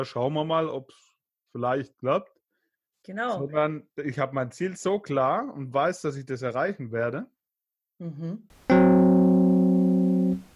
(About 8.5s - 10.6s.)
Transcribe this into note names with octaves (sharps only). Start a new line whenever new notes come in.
F#3 C4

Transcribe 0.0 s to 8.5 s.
schauen wir mal, ob es vielleicht klappt. Genau. Sondern ich habe mein Ziel so klar und weiß, dass ich das erreichen werde. Mhm.